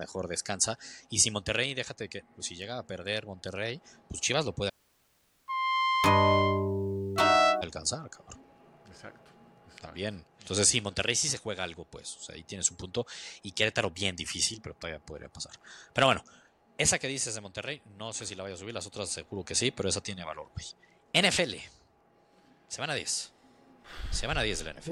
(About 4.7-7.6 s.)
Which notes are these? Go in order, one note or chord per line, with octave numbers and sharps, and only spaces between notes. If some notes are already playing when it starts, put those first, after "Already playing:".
C6
G2 D#5
D#4 F#4 E5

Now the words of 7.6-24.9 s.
alcanzar, cabrón. Exacto. exacto. También. Entonces, sí, Monterrey sí se juega algo, pues. O sea, ahí tienes un punto. Y Querétaro bien difícil, pero todavía podría pasar. Pero bueno, esa que dices de Monterrey, no sé si la vaya a subir. Las otras seguro que sí, pero esa tiene valor, güey. NFL. Semana 10. Semana 10 de la NFL.